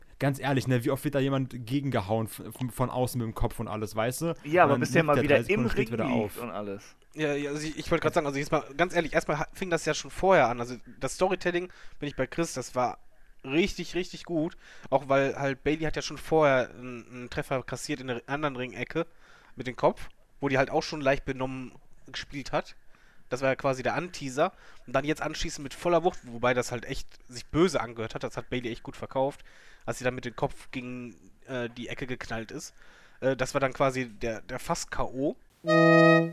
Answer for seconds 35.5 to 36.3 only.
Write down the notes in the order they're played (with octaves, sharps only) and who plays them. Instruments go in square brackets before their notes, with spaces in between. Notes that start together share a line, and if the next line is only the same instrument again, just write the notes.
[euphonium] E3 [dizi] D#5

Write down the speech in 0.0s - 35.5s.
ganz ehrlich, ne, wie oft wird da jemand gegengehauen f- von außen mit dem Kopf und alles, weißt du? Ja, aber dann bis der liegt mal wieder im steht Ring liegt und alles. Ja, ja also ich, ich wollte gerade sagen, also jetzt mal ganz ehrlich, erstmal fing das ja schon vorher an. Also das Storytelling bin ich bei Chris, das war richtig, richtig gut. Auch weil halt Bailey hat ja schon vorher einen, einen Treffer kassiert in der anderen Ringecke mit dem Kopf, wo die halt auch schon leicht benommen gespielt hat. Das war ja quasi der Anteaser. Und dann jetzt anschließend mit voller Wucht, wobei das halt echt sich böse angehört hat. Das hat Bailey echt gut verkauft, als sie dann mit dem Kopf gegen äh, die Ecke geknallt ist. Äh, das war dann quasi der, der fast K.O.